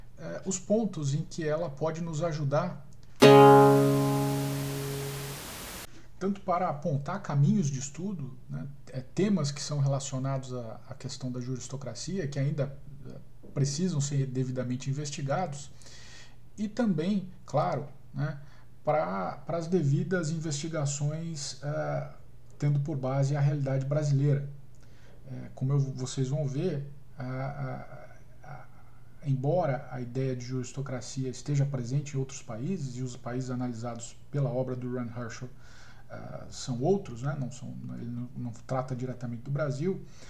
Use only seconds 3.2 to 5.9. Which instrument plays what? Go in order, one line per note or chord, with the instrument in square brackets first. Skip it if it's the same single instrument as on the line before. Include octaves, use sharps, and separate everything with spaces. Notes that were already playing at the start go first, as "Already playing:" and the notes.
[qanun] C#3 G#3 C#5 D#5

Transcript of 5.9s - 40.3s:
tanto para apontar caminhos de estudo, né, é, temas que são relacionados à, à, questão da juristocracia, que ainda é, precisam ser devidamente investigados, e também, claro, né, para as devidas investigações é, tendo por base a realidade brasileira. Como eu, vocês vão ver, embora a ideia de juristocracia esteja presente em outros países, e os países analisados pela obra do Ron Herschel uh, são outros, né? não são, ele não, não, trata diretamente do Brasil,